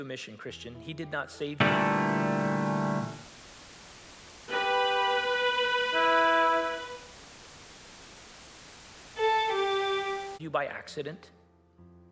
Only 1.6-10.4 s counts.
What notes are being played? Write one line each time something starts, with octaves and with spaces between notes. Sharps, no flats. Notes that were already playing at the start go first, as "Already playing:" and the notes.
A#2 D3 E3 G3 A3
G4 B4
E4
A4
G4